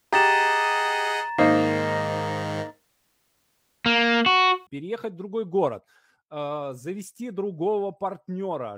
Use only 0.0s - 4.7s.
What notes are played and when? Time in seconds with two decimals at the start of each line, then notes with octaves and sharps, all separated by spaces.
0.13 G4 G#4 D#5 F#5 A#5 A6 E7
1.38 G#2 D#3 A#3 D#4 C5
3.86 A#3
4.26 F#4